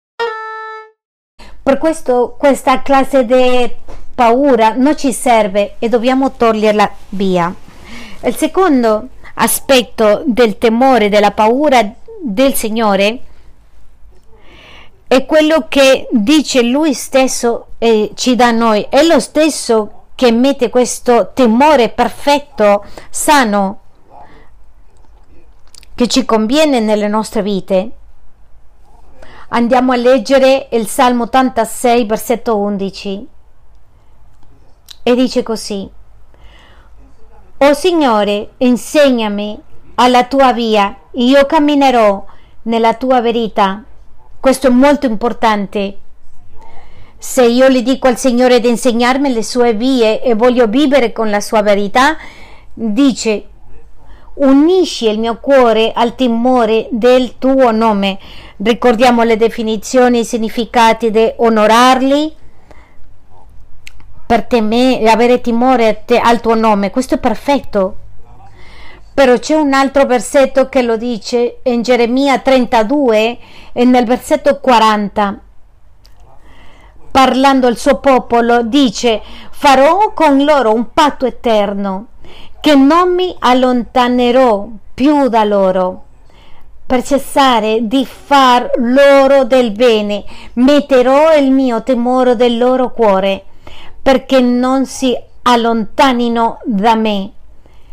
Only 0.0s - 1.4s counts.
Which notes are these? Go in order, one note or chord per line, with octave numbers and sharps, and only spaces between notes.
A#4
A4